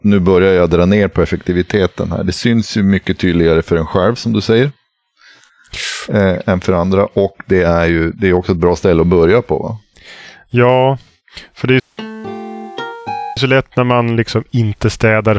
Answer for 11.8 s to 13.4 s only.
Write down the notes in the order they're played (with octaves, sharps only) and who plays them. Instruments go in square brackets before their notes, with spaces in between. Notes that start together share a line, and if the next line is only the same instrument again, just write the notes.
[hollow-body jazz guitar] A3
[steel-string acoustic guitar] F4 G4
[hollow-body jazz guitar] A#4
[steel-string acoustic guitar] G5 G#5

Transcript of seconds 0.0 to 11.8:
nu börjar jag dra ner på effektiviteten här. Det syns ju mycket tydligare för en själv som du säger. Eh, än för andra. Och det är ju det är också ett bra ställe att börja på. Va? Ja, för det är